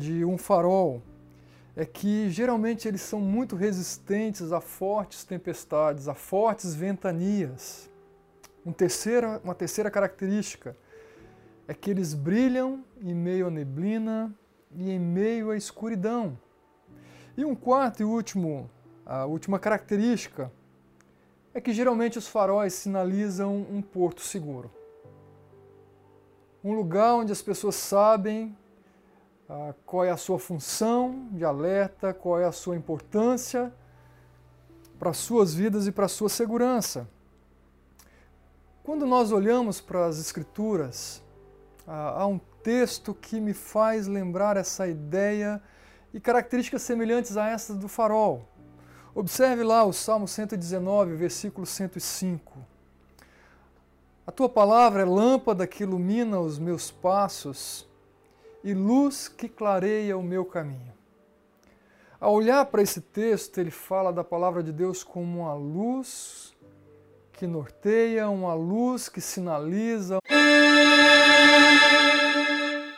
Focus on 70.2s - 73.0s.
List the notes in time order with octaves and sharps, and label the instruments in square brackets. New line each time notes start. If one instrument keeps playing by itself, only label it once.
[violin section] D4 D5 E6 G#6 A6 C7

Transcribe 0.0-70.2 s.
de um farol é que geralmente eles são muito resistentes a fortes tempestades, a fortes ventanias. Um terceira, uma terceira característica é que eles brilham em meio à neblina e em meio à escuridão. E um quarto e último, a última característica é que geralmente os faróis sinalizam um porto seguro. Um lugar onde as pessoas sabem ah, qual é a sua função de alerta, qual é a sua importância para as suas vidas e para sua segurança. Quando nós olhamos para as Escrituras, ah, há um texto que me faz lembrar essa ideia e características semelhantes a essas do farol. Observe lá o Salmo 119, versículo 105. A tua palavra é lâmpada que ilumina os meus passos e luz que clareia o meu caminho. Ao olhar para esse texto, ele fala da palavra de Deus como uma luz que norteia, uma luz que sinaliza,